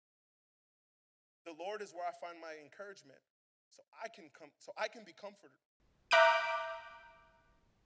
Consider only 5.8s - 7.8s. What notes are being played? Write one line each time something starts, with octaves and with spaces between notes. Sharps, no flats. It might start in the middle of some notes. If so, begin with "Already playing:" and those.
E5 A#5 D6 F#6 G6 D7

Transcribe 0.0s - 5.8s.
The Lord is where I find my encouragement. So I can come, so I can be comforted,